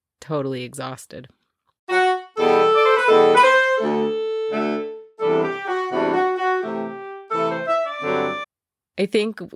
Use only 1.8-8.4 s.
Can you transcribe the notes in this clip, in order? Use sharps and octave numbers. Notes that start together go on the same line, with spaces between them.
F#4
E2 B2 G3 B3 A4
D5
C5
B4
E2 B2 G3 B3 A4
B4
C5
D2 D3 A3 A4
D2 D3 A3
E2 C3 E3 G3 D4 A4
G4
F#4
E2 C3 E3 G3 D4 F#4
F#4
F#4
C3 E3 A3 G4
C3 E3 A3 A4
C5
E5
D5
G2 D3 F#3 C4